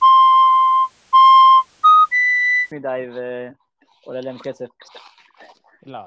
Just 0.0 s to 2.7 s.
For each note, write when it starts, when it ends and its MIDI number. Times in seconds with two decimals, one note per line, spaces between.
0.01 0.83 84
1.13 1.58 84
1.83 2.03 87
2.11 2.62 95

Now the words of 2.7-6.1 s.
מדי ועולה להם כסף? לא,